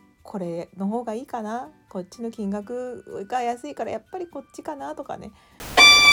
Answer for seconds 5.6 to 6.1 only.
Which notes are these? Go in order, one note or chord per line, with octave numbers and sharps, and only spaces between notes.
D6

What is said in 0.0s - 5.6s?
これの方がいいかな？こっちの金額が安いからやっぱりこっちかな？とかね